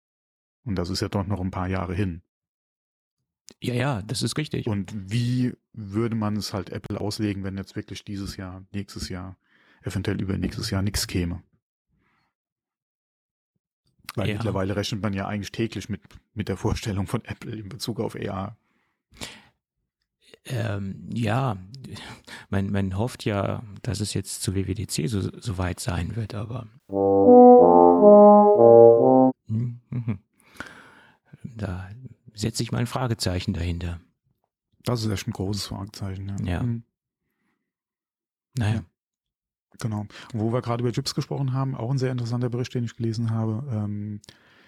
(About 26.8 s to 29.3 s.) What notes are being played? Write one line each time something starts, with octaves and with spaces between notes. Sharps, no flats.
G2
B3
F2
G#3
A#2
C3